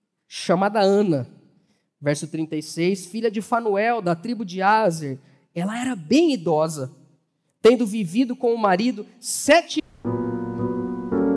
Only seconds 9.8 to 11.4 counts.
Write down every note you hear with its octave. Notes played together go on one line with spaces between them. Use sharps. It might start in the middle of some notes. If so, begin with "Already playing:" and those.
A#2 F#3 B3
A#2 F#3 B3
G3 A#3 C#4 F#4 A4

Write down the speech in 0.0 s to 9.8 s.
chamada Ana, verso 36, filha de Fanuel, da tribo de Azer. Ela era bem idosa, tendo vivido com o marido sete